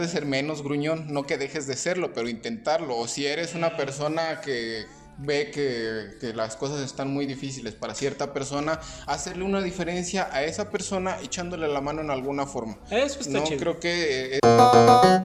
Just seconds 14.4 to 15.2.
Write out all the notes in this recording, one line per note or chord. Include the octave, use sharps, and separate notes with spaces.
A#2
B3
A#2
B3
F#3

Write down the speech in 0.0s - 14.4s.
de ser menos gruñón, no que dejes de serlo, pero intentarlo. O si eres una persona que ve que, que las cosas están muy difíciles para cierta persona, hacerle una diferencia a esa persona echándole la mano en alguna forma. Eso está no chido. creo que